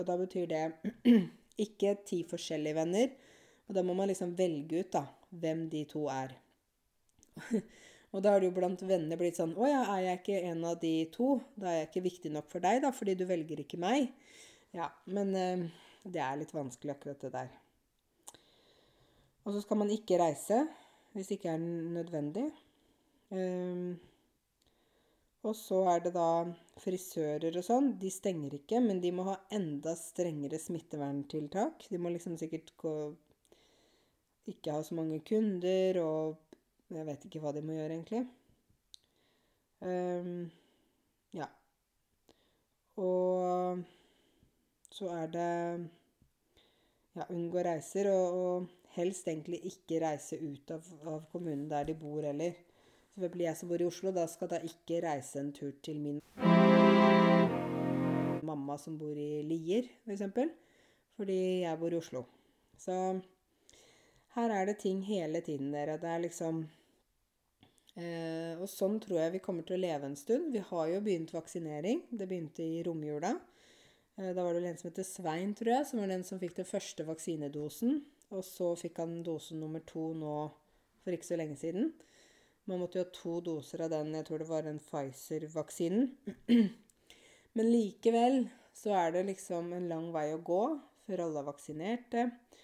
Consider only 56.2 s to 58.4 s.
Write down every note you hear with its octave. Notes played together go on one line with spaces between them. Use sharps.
F3 G#3 C4 E4 G4
F2 C3 F3 A#3 D#4